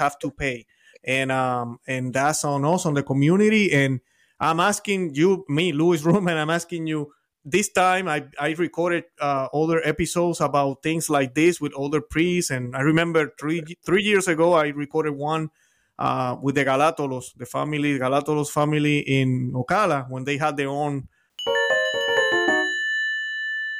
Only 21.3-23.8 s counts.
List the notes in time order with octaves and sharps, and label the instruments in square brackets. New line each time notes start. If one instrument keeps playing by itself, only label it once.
[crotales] F#7
[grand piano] A#4 C#5
[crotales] A6
[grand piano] C5 D#5 [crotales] A6
[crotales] F#7
[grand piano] A#4 C#5
[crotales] F#7
[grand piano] A#4
[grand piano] A4 C5 [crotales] A6
[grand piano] F4 A4 [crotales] A6
[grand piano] D#4 F#4 [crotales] A6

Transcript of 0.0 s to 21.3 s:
have to pay, and um and that's on us on the community. And I'm asking you, me, Luis Roman, I'm asking you. This time, I, I recorded uh, other episodes about things like this with other priests, and I remember three three years ago I recorded one uh, with the Galatolos, the family, Galatolos family in Ocala, when they had their own,